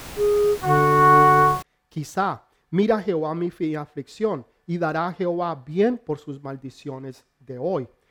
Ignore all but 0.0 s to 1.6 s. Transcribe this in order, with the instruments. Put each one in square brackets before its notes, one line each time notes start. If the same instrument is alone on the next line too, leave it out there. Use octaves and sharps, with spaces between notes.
[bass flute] G#4
[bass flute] D3 [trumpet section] F#4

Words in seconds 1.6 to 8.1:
Quizá mira Jehová mi aflicción y dará a Jehová bien por sus maldiciones de hoy.